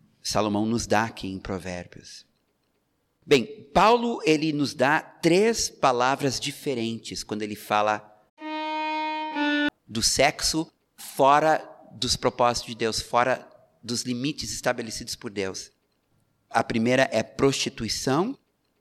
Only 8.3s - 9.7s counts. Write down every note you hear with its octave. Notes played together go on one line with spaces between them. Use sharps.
D#4
D4